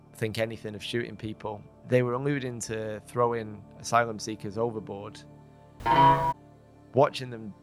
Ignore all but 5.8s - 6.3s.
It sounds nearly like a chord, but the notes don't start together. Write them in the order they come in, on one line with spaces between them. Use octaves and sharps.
A#2 E3 C#3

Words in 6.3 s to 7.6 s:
watching them